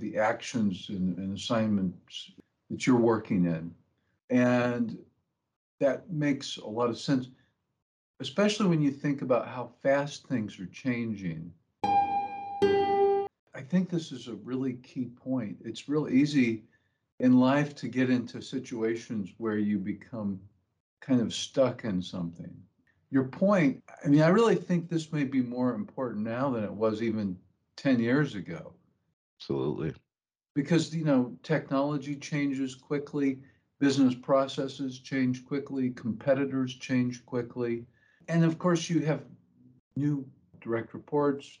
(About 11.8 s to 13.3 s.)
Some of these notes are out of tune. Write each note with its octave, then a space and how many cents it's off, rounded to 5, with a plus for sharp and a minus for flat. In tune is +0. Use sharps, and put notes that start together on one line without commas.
G5 +40
G4 +25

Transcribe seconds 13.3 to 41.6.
I think this is a really key point. It's real easy in life to get into situations where you become kind of stuck in something. Your point, I mean, I really think this may be more important now than it was even 10 years ago. Absolutely. Because, you know, technology changes quickly, business processes change quickly, competitors change quickly. And of course, you have new direct reports,